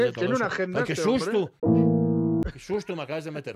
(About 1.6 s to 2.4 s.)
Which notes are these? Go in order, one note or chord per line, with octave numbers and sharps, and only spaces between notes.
A2 E3 A#3 E4 A#4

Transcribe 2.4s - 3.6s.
¡Qué susto me acabas de meter,